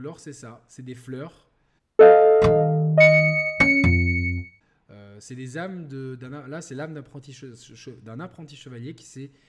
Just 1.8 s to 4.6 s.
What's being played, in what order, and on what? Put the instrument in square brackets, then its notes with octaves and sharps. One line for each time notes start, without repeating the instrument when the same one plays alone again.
[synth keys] A4 D#5 F5
[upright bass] D#3 G3
[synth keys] D#5 C#7
[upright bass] C#4 [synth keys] C#7
[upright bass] F2